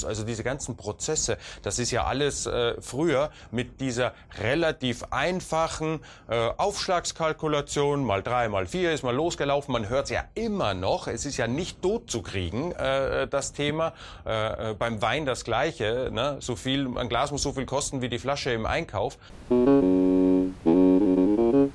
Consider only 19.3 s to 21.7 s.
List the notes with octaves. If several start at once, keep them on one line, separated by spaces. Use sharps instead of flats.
B2
C#3
F#2
E2
F#2
G#2
F#2
F#2
G#2
A#2
C#3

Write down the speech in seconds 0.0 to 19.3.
Also diese ganzen Prozesse, das ist ja alles äh, früher mit dieser relativ einfachen äh, Aufschlagskalkulation, mal drei, mal vier ist mal losgelaufen. Man hört es ja immer noch. Es ist ja nicht tot zu kriegen, äh, das Thema. Äh, äh beim Wein das Gleiche. Ne? So viel, ein Glas muss so viel kosten wie die Flasche im Einkauf.